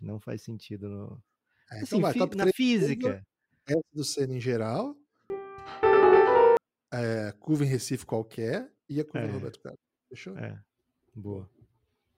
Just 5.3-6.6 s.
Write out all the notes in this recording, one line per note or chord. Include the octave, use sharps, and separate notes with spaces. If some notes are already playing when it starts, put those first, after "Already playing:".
Already playing: G4
G4 A4
G4 A4
F#4 G#4
G4 A4
B4
A#4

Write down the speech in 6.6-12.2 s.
é, curva em Recife qualquer e a curva é. do Roberto Carlos. Fechou? É, boa.